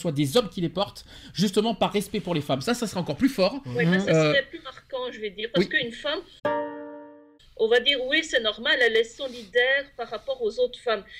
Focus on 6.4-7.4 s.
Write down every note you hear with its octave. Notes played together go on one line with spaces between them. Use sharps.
D4 A#4 D5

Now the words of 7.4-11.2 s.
on va dire, oui, c'est normal, elle est solidaire par rapport aux autres femmes.